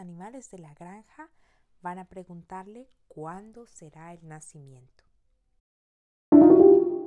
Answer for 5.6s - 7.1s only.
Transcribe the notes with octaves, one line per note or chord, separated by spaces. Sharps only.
D4 E4
D#4 F4
E4 F#4
F4 G4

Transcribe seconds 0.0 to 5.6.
animales de la granja van a preguntarle cuándo será el nacimiento.